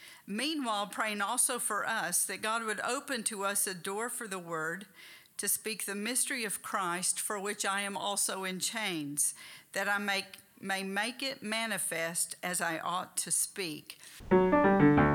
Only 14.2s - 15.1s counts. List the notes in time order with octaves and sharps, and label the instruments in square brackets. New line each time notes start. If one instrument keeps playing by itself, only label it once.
[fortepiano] F#3
D4
G3
D3
D2